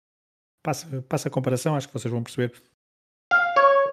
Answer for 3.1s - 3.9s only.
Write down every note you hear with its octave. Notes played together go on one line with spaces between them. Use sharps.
F5
C#5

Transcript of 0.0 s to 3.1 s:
Passa, passa a comparação, acho que vocês vão perceber.